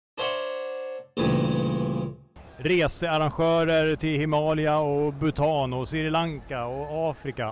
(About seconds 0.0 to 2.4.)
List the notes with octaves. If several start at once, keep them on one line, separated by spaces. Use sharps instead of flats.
D4 A#4 C5 C#5 E5 F#5
D2 G2 A#2 C#3 E3